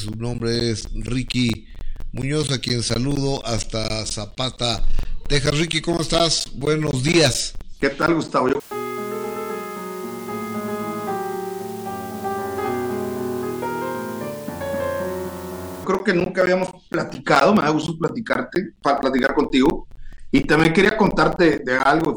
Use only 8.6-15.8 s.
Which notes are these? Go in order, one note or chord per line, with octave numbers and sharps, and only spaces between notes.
B2 G#4
G#3
A4
G#3 G#4
A4
F#3 G#4
F#3
A#2
A2 G#4
G#3
G#4
E3
F#3 G4
F#3
A2
F#2 G4
G#3
G4
F#2
G#4
B2 G4
G#3
B2
E3 G#4
A#4
E3
C5
A2
D3 D5
F2
C#5
F2
C5
F#3
F#3
F#2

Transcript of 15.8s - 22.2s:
creo que nunca habíamos platicado, me da gusto platicarte, para platicar contigo. Y también quería contarte de algo